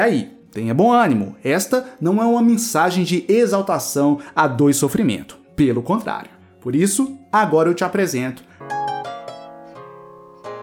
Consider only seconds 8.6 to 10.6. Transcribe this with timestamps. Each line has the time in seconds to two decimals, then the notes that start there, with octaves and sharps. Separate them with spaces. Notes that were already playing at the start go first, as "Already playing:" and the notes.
Already playing: C#3 E3 A#3
8.70 G#5
8.88 G5
9.04 E3 A#3 C#4 F5
9.28 E5
9.75 C#3 F3
10.44 A#2 G#3 C4